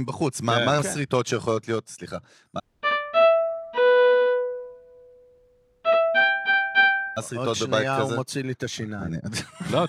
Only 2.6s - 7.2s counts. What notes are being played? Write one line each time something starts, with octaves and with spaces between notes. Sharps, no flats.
D5
E5
B4
E5
G5
G5
G5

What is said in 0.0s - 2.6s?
מבחוץ. מה כן. מה כן. הסריטות שיכולות להיות, סליחה, מה